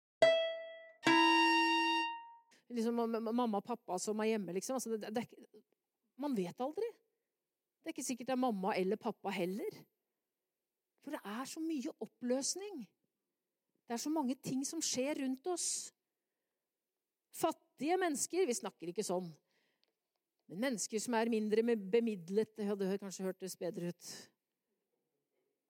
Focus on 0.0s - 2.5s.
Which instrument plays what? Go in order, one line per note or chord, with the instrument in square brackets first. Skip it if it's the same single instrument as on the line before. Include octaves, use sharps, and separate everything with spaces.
[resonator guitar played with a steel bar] E5
[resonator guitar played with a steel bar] E4 [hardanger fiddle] A#5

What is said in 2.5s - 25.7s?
liksom, om, mamma og pappa som er hjemme. Liksom. Altså, det, det er, man vet aldri. Det er ikke sikkert det er mamma eller pappa heller. For det er så mye oppløsning. Det er så mange ting som skjer rundt oss. Fattige mennesker Vi snakker ikke sånn. Men mennesker som er mindre bemidlet Det hadde kanskje hørtes bedre ut.